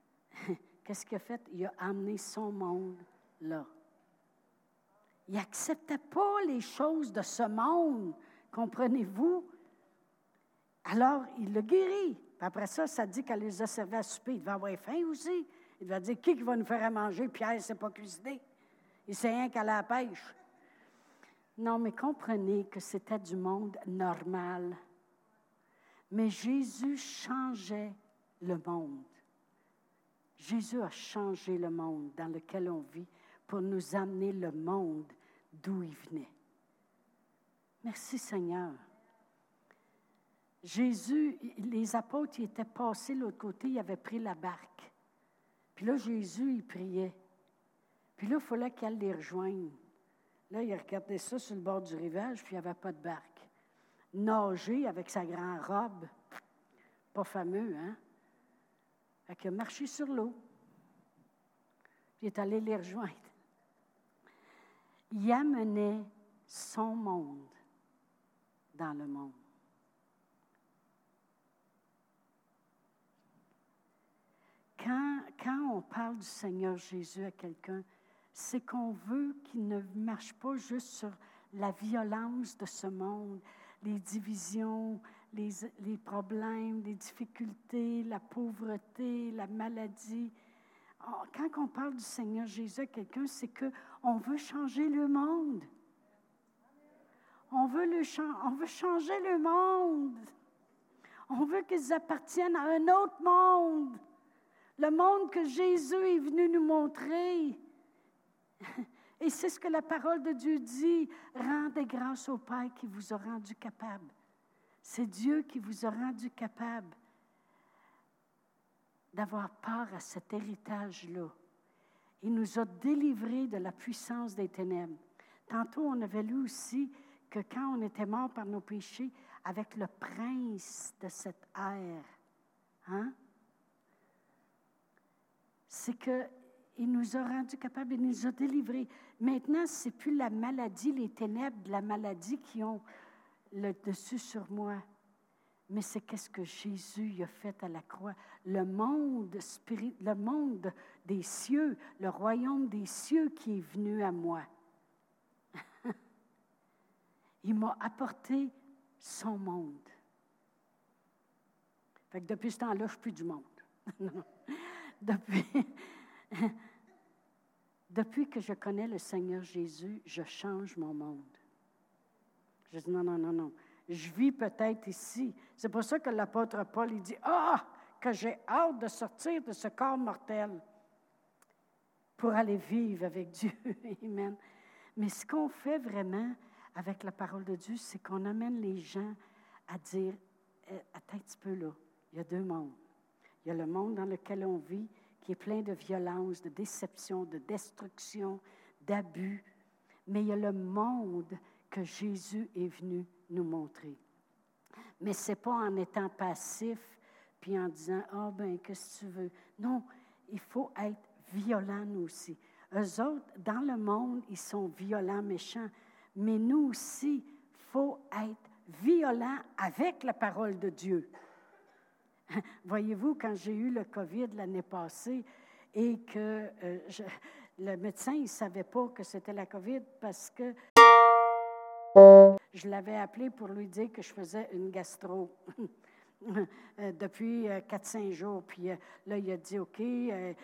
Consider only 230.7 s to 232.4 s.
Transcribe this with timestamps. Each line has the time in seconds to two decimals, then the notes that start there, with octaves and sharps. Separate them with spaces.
230.77 A#4 F5 D6
231.96 G3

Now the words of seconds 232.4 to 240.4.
je l'avais appelé pour lui dire que je faisais une gastro. Euh, depuis 4-5 euh, jours. Puis là, il a dit, OK,